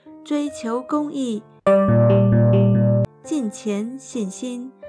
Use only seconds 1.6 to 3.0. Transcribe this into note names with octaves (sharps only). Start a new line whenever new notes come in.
G3 D5
A#2
G3
A#2
G3
A#2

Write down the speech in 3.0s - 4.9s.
敬虔、信心。